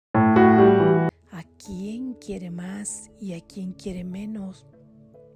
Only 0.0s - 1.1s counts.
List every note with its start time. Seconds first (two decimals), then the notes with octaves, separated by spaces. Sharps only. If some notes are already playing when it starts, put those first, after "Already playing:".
0.14 A2
0.36 A2 F#4
0.58 G3
0.80 E3